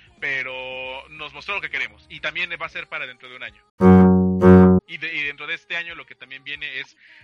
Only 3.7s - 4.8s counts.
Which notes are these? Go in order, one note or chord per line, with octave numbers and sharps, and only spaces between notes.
F#2
F#2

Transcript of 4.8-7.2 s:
Y, y dentro de este año lo que también viene es